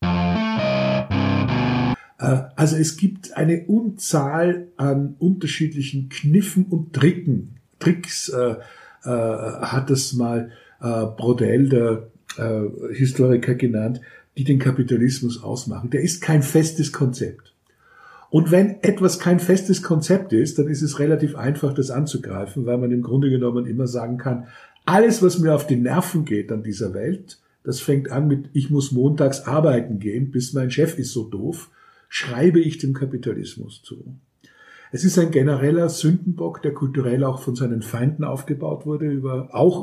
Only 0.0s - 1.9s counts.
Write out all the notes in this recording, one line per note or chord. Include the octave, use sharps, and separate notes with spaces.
F2
A3
C2 D#5
G2 C3
D2 B2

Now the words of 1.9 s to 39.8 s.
Äh, also es gibt eine Unzahl an unterschiedlichen Kniffen und Tricken. Tricks hat es mal Brodell, der Historiker, genannt, die den Kapitalismus ausmachen. Der ist kein festes Konzept. Und wenn etwas kein festes Konzept ist, dann ist es relativ einfach, das anzugreifen, weil man im Grunde genommen immer sagen kann, alles, was mir auf die Nerven geht an dieser Welt, das fängt an mit, ich muss montags arbeiten gehen, bis mein Chef ist so doof, schreibe ich dem Kapitalismus zu. Es ist ein genereller Sündenbock, der kulturell auch von seinen Feinden aufgebaut wurde, über, auch